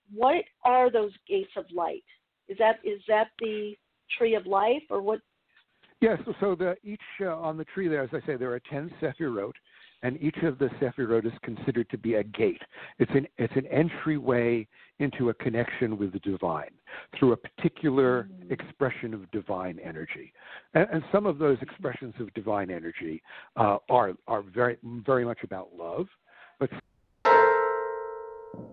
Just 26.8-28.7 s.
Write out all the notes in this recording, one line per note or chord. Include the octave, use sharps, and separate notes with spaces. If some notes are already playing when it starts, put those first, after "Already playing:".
A4 A#4 C5 E5